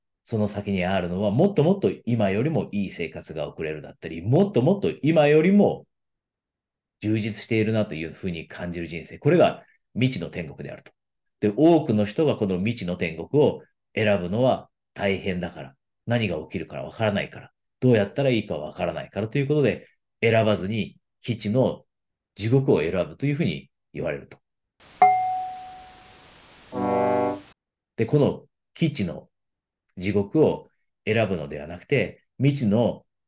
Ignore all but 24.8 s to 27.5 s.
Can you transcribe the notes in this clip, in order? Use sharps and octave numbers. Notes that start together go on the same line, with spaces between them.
F#5
G2 B2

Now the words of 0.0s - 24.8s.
その先にあるのは、もっともっと今よりもいい生活が送れるだったり、もっともっと今よりも充実しているなというふうに感じる人生。これが未知の天国であると。で、多くの人がこの未知の天国を選ぶのは大変だから。何が起きるからわからないから。どうやったらいいかわからないからということで、選ばずに基地の地獄を選ぶというふうに言われると。